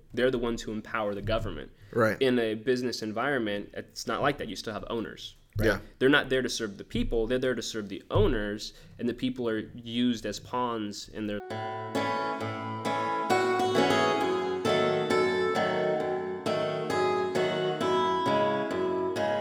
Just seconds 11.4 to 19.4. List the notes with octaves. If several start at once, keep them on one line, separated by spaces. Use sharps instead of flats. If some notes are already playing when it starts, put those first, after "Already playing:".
Already playing: F#4
A2
E3 A3 C#4
A2
E3 A3 C#4
A2 F#4
F#4
E3 A3 C#4
G#4
F#2 G#4
D#3 F#3 A3 A4
F#2 A4
D#3 F#3 A3
F#2
D#3 F#3 A3
F#2 G#4
D#3 F#3 A3 F#4
F#2 E4
C#3 G#3
F#2
C#3 G#3